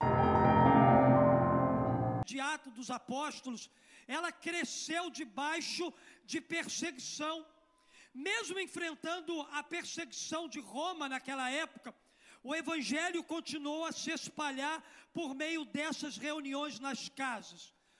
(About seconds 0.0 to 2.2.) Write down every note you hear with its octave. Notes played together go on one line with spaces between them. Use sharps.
F1 A#5
G5
F2 A#5
A#5
F1 G5
G5
C3 F5
C3 D5
D5
F2
C6
F2
C3
A#1
A#1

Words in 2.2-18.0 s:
de Atos dos Apóstolos, ela cresceu debaixo de perseguição. Mesmo enfrentando a perseguição de Roma naquela época, o evangelho continuou a se espalhar por meio dessas reuniões nas casas.